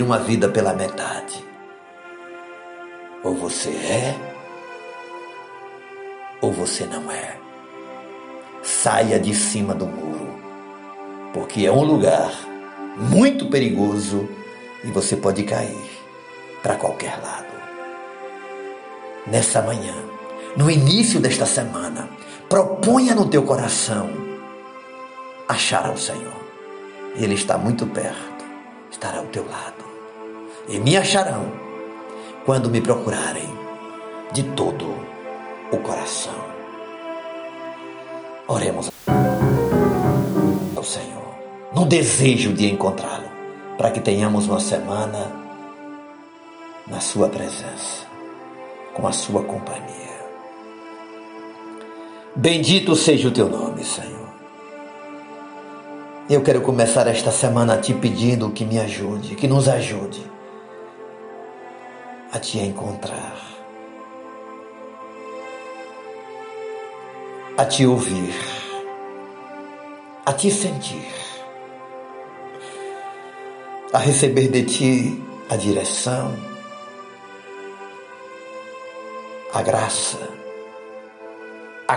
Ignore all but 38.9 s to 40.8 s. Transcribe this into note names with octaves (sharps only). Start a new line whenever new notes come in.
C#2 C#3 E3 G3 F#5
C5
C#2 C#3 F#3
A#4
E2 B2 G3 G#4
G4
F#4
F#2 C#3 E3 G3
G2 D#3 F#3 G4